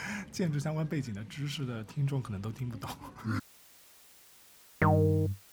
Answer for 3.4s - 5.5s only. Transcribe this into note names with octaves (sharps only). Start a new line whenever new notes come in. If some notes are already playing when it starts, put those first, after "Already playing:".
G2 D#3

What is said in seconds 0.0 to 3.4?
建筑相关背景的知识的听众，可能都听不懂。